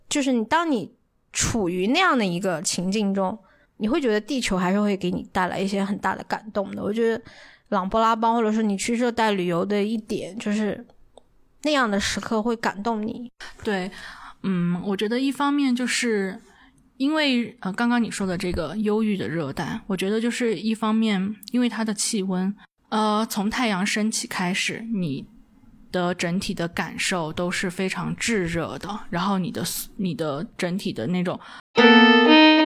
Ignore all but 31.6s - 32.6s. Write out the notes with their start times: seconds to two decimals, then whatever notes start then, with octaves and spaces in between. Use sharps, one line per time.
31.77 A#3 B3 A4 A#4
32.28 D#4